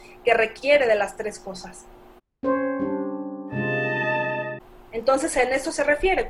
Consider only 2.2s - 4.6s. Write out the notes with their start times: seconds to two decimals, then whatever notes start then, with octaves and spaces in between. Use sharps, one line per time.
2.43 C#4 C5 C#5
2.80 G3 D4
3.52 C3 G#3 F4 D#5 A5